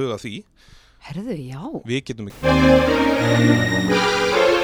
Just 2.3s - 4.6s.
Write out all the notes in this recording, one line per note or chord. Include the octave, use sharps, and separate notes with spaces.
D#2 C4 C5 D5 G#5
C#4 D#4 A#4
A#2 D4 A#6
F#2 A#6
G#4 B4 G5 B5 D6 F6
F4 A4 C5 C#5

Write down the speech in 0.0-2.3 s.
að huga að því. Herðu, já. Við getum